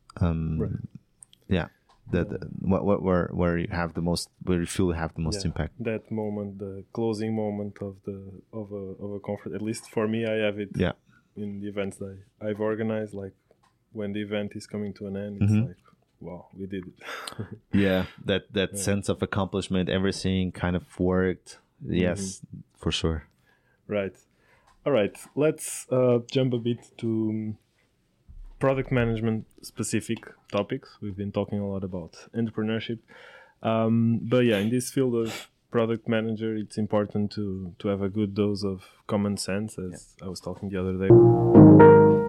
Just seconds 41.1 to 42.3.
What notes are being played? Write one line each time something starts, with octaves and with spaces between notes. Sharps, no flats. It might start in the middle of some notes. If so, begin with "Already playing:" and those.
Already playing: B1 A#2 F3
G#1 G#2 D#3 F#3 A#4
G#4
A#4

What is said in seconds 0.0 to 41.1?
Um, Right. Yeah. The what, what where where you have the most where you feel you have the most Yeah, impact. That moment, the closing moment of the of a of a conference. At least for me, I have it Yeah. in the events that I, I've organized. Like when the event is coming to an end, it's Mhm. like, wow, we did it. yeah that that sense of accomplishment everything kind of worked yes for sure Right. All right. Let's uh, jump a bit to um, product management specific topics. We've been talking a lot about entrepreneurship. Um, but yeah, in this field of product manager, it's important to, to have a good dose of common sense, as I was talking the other day